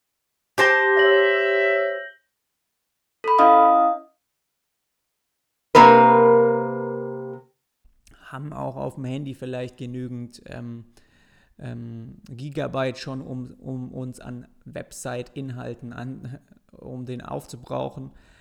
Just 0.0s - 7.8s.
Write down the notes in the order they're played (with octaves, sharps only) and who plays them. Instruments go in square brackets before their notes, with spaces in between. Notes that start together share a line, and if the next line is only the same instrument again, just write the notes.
[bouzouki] G4 C5 A5 [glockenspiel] G6 A#6 G7
[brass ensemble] C#5 E5 [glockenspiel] A#6 F#7
[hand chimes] A4 B5
C#4 E4 D#5 F5 D#6
[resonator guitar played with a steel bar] C3 A#3 A#4 B4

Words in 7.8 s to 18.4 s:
haben auch auf dem Handy vielleicht genügend ähm, ähm, Gigabyte schon, um, um uns an Website-Inhalten, an, um den aufzubrauchen.